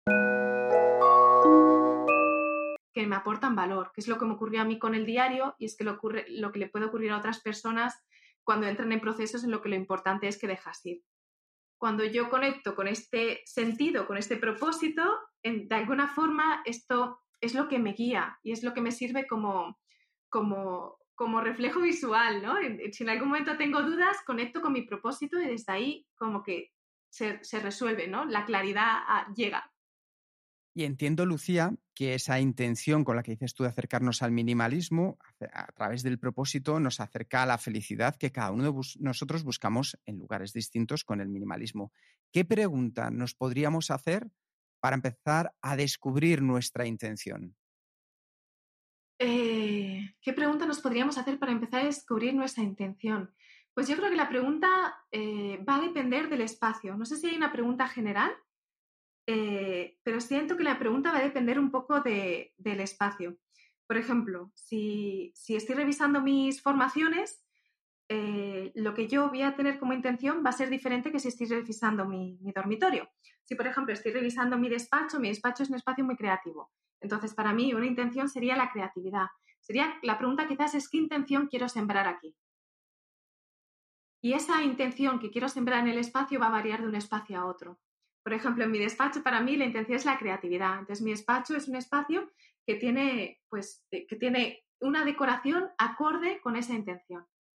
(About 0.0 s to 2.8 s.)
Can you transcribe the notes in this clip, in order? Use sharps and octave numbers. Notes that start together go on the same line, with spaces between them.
B2 G#3 F#6 D#7
A4 B4 E5 G#5
F5 C#6 D6
D#4 B4
D5 D6 D#7 E7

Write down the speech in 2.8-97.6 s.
que me aportan valor, que es lo que me ocurrió a mí con el diario y es que lo, que le puede ocurrir a otras personas cuando entran en procesos en lo que lo importante es que dejas ir. Cuando yo conecto con este sentido, con este propósito, de alguna forma esto es lo que me guía y es lo que me sirve como, como, como reflejo visual, ¿no? Si en algún momento tengo dudas, conecto con mi propósito y desde ahí como que se, resuelve, ¿no? La claridad ah, llega. Y entiendo, Lucía, que esa intención con la que dices tú de acercarnos al minimalismo, a través del propósito, nos acerca a la felicidad que cada uno de nosotros buscamos en lugares distintos con el minimalismo. ¿Qué pregunta nos podríamos hacer para empezar a descubrir nuestra intención? Eh, ¿Qué pregunta nos podríamos hacer para empezar a descubrir nuestra intención? Pues yo creo que la pregunta eh, va a depender del espacio. No sé si hay una pregunta general eh, pero siento que la pregunta va a depender un poco del espacio. Por ejemplo, si, estoy revisando mis formaciones, lo que yo voy a tener como intención va a ser diferente que si estoy revisando mi, dormitorio. Si, por ejemplo, estoy revisando mi despacho, mi despacho es un espacio muy creativo. Entonces, para mí, una intención sería la creatividad. Sería, la pregunta quizás es, ¿qué intención quiero sembrar aquí? Y esa intención que quiero sembrar en el espacio va a variar de un espacio a otro. Por ejemplo, en mi despacho, para mí la intención es la creatividad. Entonces, mi despacho es un espacio que tiene, pues, que tiene una decoración acorde con esa intención.